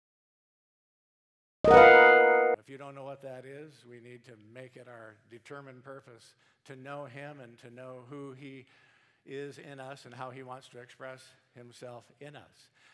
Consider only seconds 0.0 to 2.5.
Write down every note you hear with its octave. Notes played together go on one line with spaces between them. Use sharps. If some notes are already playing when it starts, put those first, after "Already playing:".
A#4 B4 D#5 F5 F#5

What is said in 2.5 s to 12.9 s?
If you don't know what that is, we need to make it our determined purpose to know Him and to know who He is in us and how He wants to express Himself in us.